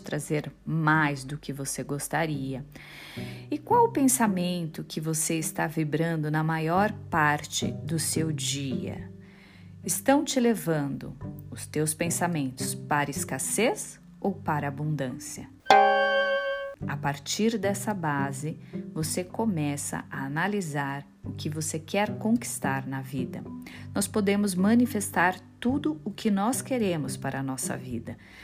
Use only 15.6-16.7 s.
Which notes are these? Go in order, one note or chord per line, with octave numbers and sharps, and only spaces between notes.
G#3 C#5 G5 G6